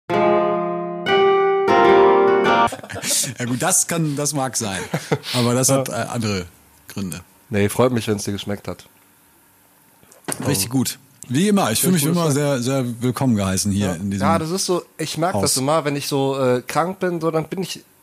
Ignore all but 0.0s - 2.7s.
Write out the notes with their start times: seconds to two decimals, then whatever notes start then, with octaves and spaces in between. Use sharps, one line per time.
0.10 F3 G#3
1.06 G4 F#5
1.68 C4 F4 A#4
1.85 G3 A#3
2.27 F#4
2.44 A#3 C4 D4 G5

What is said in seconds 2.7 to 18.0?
ja gut, das kann, das mag sein. Aber das hat äh, andere Gründe. Nee, freut mich, wenn es dir geschmeckt hat. Richtig gut. Wie immer, ich fühle mich immer Zeug. sehr, sehr willkommen geheißen hier in diesem. Ja, das ist so, ich merke das immer, wenn ich so äh, krank bin, so, dann bin ich